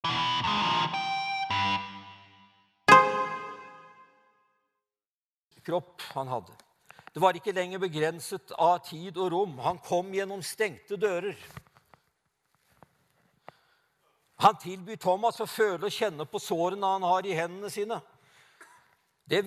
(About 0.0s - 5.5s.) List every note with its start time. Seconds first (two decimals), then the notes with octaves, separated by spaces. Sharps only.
0.04 B2 E3
0.44 E2 G#3
0.62 D#3 F3
0.94 G5
1.50 G2
2.88 G#4 C5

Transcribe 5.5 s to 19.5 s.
kropp han hadde. Det var ikke lenger begrenset av tid og rom. Han kom gjennom stengte dører. Han tilbyr Thomas å føle og kjenne på sårene han har i hendene sine. Det